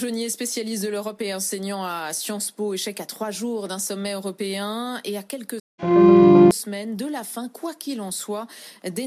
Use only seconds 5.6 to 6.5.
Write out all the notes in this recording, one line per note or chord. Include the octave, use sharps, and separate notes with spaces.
F3 F4
G3
G3
D3
F3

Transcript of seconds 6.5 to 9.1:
semaines de la fin, quoi qu'il en soit, des